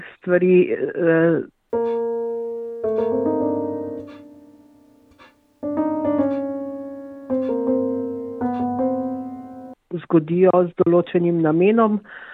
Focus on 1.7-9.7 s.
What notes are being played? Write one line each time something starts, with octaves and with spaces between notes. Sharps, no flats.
A#3
A3
A#3
C4
D#4
D4
D4
D#4
D4
C#4
C4
A#3
C4
B3
B3
C4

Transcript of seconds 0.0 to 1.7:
stvari eh,